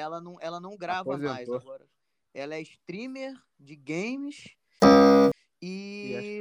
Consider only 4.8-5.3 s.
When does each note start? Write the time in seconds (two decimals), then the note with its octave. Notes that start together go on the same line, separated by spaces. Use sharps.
4.82 C#2